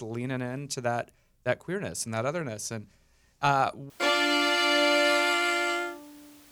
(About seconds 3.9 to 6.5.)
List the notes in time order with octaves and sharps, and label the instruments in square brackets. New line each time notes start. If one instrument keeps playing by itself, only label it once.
[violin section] D4 D5 [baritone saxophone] F4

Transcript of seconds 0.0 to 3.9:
leaning into that that queerness and that otherness, and uh,